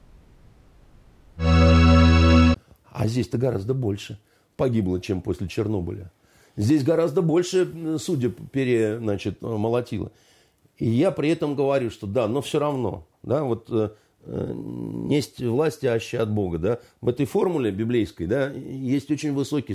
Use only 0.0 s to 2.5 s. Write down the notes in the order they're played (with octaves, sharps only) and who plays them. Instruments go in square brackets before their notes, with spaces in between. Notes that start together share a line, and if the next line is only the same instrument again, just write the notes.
[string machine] E2 B3 C#5 E6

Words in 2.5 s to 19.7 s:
А здесь-то гораздо больше. погибло, чем после Чернобыля. Здесь гораздо больше судеб пере, значит, молотило. И я при этом говорю, что да, но все равно, да, вот э, э несть власти аще от Бога, да, в этой формуле библейской, да, есть очень высокий